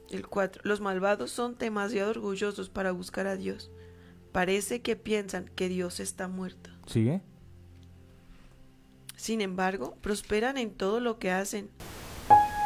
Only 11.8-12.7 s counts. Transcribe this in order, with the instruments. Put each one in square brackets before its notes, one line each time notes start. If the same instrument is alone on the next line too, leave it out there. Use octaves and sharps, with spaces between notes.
[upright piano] G#5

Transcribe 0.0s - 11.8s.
El 4. Los malvados son demasiado orgullosos para buscar a Dios. Parece que piensan que Dios está muerto. ¿Sigue? Sin embargo, prosperan en todo lo que hacen.